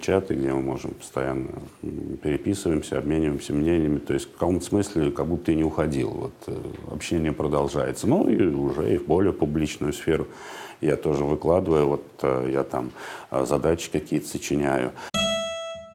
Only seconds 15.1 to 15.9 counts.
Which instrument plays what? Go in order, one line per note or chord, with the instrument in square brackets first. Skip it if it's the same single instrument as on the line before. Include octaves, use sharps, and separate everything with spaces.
[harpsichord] E5